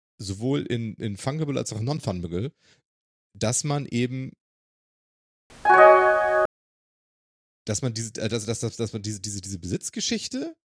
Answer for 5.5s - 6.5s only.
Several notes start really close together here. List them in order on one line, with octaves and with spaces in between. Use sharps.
G#5 F#4 C#5 D#5